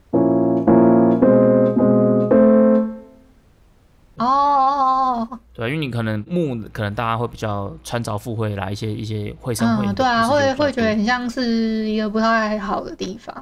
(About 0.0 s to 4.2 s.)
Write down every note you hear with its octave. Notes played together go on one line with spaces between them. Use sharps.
A#2 F3 A#3 C#4 E4
A#2 F3 A#3 C#4 E4
B2 G#3 C4
B2 G#3 C4
A3 C4